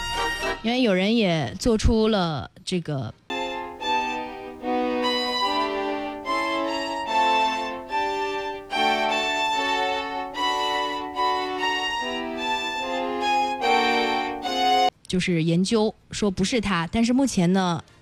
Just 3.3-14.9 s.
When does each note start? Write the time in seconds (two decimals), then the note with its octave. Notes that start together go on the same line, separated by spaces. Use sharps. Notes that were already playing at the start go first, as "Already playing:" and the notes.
Already playing: C4 F4 G#4 A5
3.80 B3 D#4 G4 A5
4.62 B3 D#4 F#4
5.03 B5
5.44 A3 D4 G4
6.25 C#4 E4 A4 C6
6.66 A#5
7.07 A3 C4 F4 A4 A5
7.89 D4 G4 A5
8.71 A3 D4 F#4 A4 G5
9.12 A5
9.52 C#4 F#4 A4
10.34 D4 F#4 A4 B5
11.15 D4 F#4 A4 B5
11.57 A#5
11.98 B3 E4 G4
12.38 A5
12.79 C4 F4 G#4
13.21 G#5
13.61 A#3 D4 F#4 A4 G5
14.42 C4 F4 G#4 F#5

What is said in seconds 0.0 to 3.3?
因为有人也做出了这个